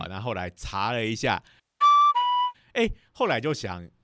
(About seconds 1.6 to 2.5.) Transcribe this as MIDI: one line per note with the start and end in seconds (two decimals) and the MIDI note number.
1.81 2.11 86
2.15 2.46 83